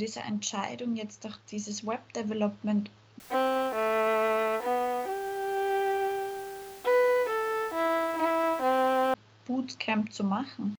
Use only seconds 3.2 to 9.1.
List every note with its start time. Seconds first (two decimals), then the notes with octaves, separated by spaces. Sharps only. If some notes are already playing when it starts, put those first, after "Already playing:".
3.31 C4
3.75 A3
4.63 B3
5.09 G4
6.86 B4
7.29 A4
7.74 E4
8.18 E4
8.62 C4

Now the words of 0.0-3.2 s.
dieser Entscheidung, jetzt auch dieses Web Development